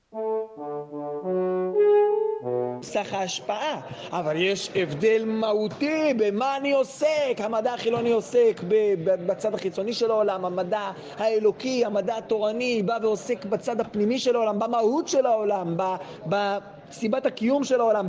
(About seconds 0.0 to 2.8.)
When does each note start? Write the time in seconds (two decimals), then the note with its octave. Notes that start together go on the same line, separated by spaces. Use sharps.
0.13 A3
0.57 D3
0.91 D3
1.22 F#3
1.74 G#4
2.08 A4
2.41 B2